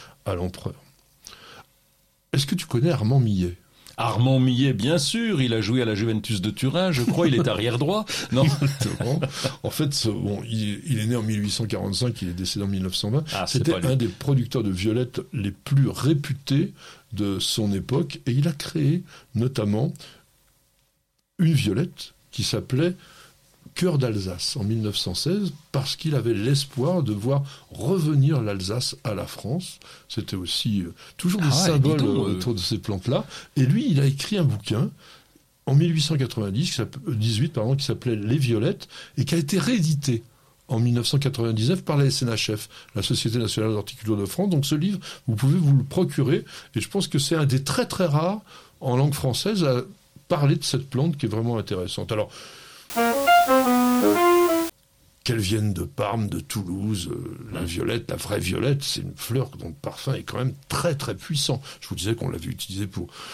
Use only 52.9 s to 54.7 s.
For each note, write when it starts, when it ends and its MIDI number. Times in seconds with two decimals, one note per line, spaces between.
52.96 53.11 58
53.13 53.26 61
53.27 53.41 77
53.48 53.61 60
53.66 54.01 59
54.02 54.12 44
54.15 54.45 65
54.48 54.63 64